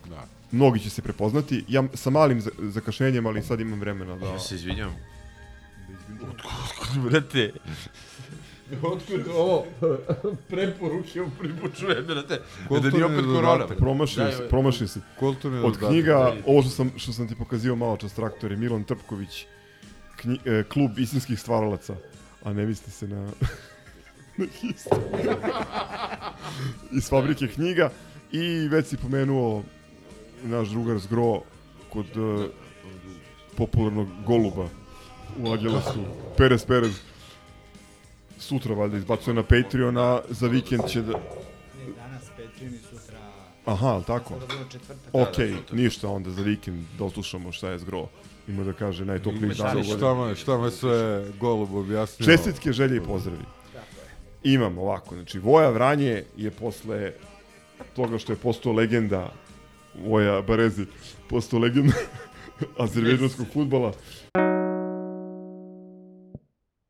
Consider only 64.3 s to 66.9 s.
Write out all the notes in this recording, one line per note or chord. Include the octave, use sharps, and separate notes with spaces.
F#3 D#4